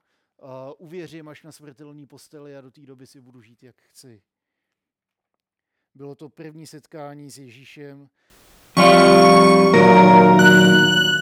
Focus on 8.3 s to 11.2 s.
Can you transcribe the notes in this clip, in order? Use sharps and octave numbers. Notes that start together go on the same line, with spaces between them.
F2 G3 F4 C#6
A#2 D#3 F#3 A#4
F#6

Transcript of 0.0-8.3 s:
Eh, uvěřím až na smrtelný posteli a do té doby si budu žít, jak chci. Bylo to první setkání s Ježíšem